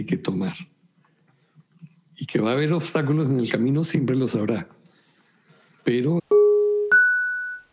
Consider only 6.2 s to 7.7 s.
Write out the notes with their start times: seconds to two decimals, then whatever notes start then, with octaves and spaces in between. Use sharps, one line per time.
6.31 G#4
6.92 F#6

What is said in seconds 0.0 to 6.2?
que tomar. Y que va a haber obstáculos en el camino, siempre los habrá, pero